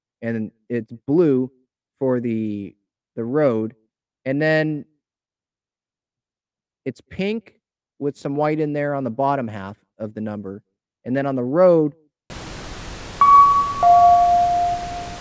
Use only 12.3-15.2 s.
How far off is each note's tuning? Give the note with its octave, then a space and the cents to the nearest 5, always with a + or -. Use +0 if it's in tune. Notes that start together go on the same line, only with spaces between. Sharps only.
C#6 +30
F5 +10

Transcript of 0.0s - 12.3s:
and it's blue for the the road, and then it's pink with some white in there on the bottom half of the number, and then on the road,